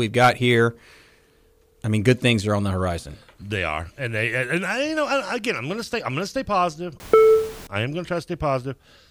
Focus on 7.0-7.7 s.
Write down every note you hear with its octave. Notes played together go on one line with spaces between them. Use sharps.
A4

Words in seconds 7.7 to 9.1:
I am gonna try to stay positive.